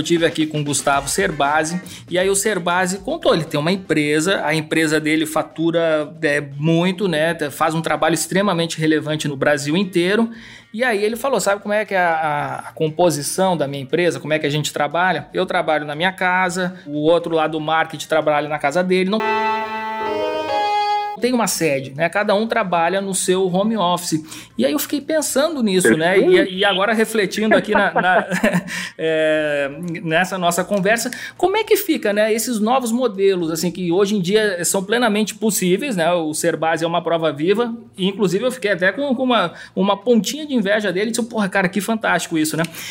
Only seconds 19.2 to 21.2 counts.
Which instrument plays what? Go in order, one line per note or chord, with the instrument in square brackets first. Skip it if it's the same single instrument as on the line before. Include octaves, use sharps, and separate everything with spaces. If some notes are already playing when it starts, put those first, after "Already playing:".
Already playing: [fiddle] A3 [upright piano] F#4 G#4
[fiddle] A3
[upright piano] G#4
[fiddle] D#4 [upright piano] A4
[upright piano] B4
D#5
[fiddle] G#4 [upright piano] C#5